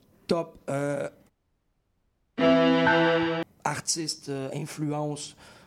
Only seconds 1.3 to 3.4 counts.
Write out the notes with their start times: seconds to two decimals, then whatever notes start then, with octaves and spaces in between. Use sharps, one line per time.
2.39 E3 C4 E5
2.87 A5 F#6 G6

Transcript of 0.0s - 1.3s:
top euh,